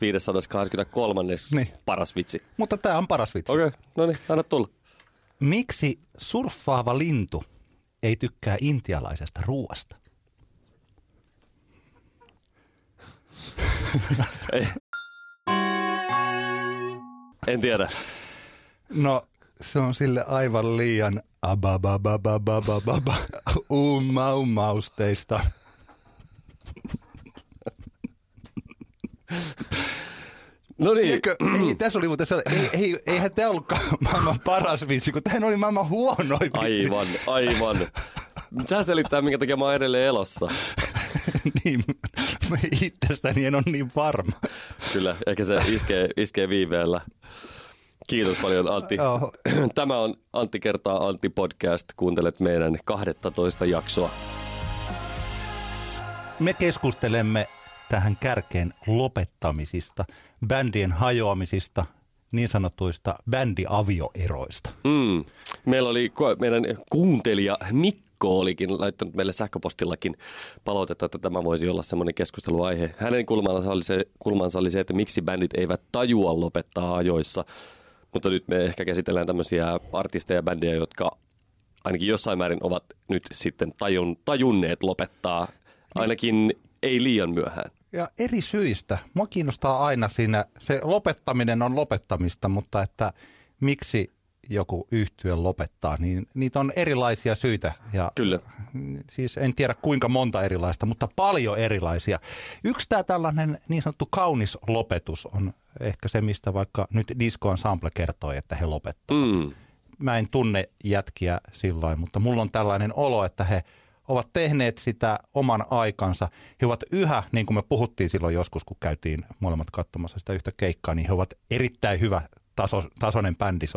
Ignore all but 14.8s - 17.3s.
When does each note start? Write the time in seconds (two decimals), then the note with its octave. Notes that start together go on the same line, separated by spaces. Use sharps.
14.93 F6
15.48 G3 E4 F#4 C#5 C6
16.09 B2 C#5 G#5 C#6